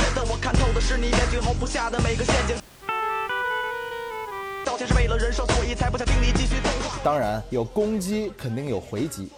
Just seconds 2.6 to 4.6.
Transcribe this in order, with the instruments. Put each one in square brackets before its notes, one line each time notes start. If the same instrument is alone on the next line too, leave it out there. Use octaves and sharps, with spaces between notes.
[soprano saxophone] G4
[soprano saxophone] F#4 [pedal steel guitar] A4
[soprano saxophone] G#4
G4
[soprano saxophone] G4 [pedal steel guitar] B4
[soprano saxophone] A#4
A4
A4
A#4
A#4
A4
G#4
G4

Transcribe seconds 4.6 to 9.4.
道歉是为了人设，所以才不想听你继续废话。当然，有攻击肯定有回击。